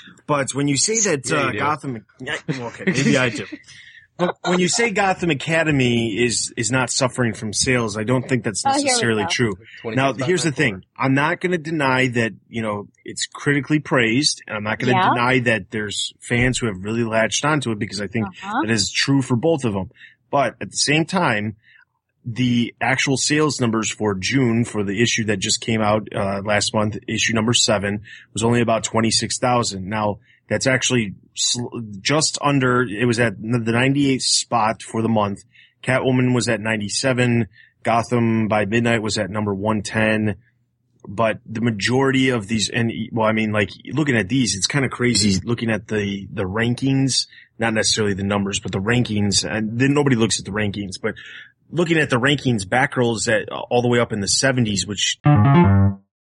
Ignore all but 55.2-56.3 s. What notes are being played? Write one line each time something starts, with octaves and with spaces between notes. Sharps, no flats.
D3
G#2
C#3
F3
G2